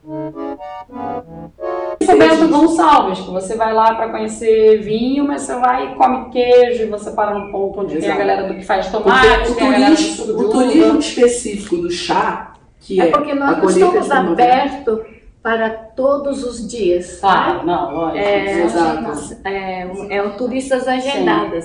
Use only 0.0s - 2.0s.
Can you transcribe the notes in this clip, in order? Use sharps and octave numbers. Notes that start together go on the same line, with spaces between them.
D3 D#4
C#4 E4 G#4 D5
D5 F#5 A#5
E2 G2 A#3 B3 C#4 B4
D2 E3
F4 F#4 A4 C#5 D#5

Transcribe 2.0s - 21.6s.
Tipo Bento. Gonçalves, que você vai lá para conhecer vinho, mas você vai e come queijo e você para no ponto onde tem a Exato. galera do que faz tomate, o do turismo, o turismo específico do chá, que é, É porque nós não estamos abertos para todos os dias. Claro, não, lógico. É, Exato. é, é o turistas agendadas.